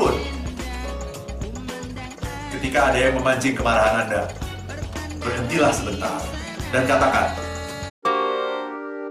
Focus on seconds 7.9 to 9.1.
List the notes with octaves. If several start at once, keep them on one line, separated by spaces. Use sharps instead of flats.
A#3 D4 F#4 G4 A#4 C5 D6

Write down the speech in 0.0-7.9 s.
pun. Ketika ada yang memancing kemarahan Anda, berhentilah sebentar dan katakan,